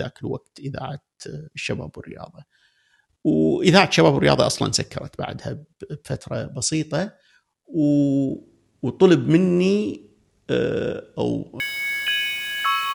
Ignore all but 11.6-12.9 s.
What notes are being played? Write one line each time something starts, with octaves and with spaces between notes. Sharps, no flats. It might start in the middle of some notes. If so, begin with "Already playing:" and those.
Already playing: G#6 C#7 F#7
G#6 D#7 F#7
C#6 E6 G#6